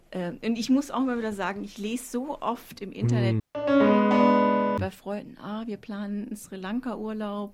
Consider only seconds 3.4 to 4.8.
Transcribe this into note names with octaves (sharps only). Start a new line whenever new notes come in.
D4
C#4
G#3 B3
B3 D4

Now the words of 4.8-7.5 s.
bei Freunden, ah, wir planen einen Sri Lanka-Urlaub.